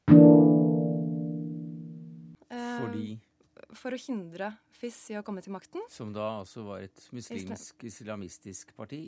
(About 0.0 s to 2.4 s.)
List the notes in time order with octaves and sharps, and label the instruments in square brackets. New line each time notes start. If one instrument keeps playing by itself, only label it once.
[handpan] D3 E3 A#3 D4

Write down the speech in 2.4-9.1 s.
Eh, Fordi? for å hindre FIS i å komme til makten. Som da altså var et muslimsk, islamistisk parti?